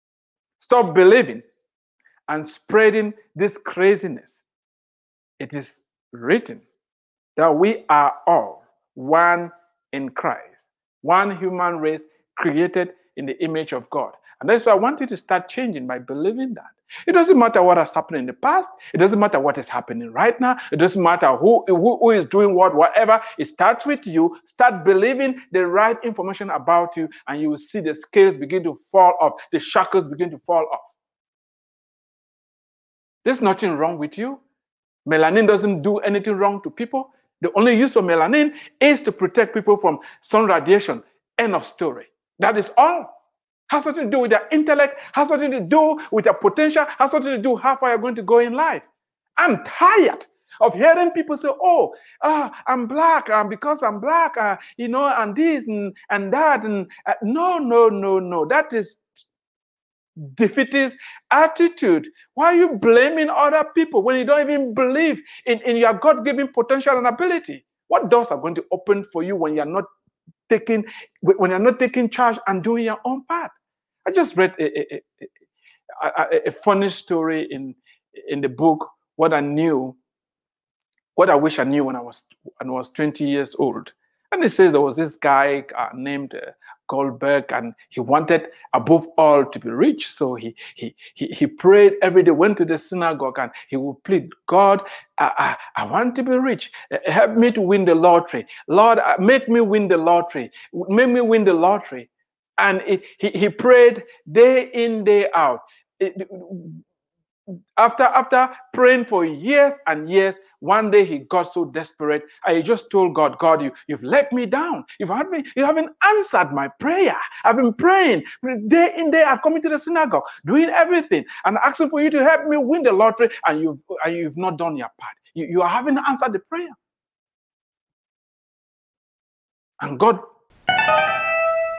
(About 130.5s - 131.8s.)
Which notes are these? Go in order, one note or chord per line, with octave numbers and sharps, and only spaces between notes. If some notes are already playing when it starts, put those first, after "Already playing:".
F#5
A5
D#5
G5
E5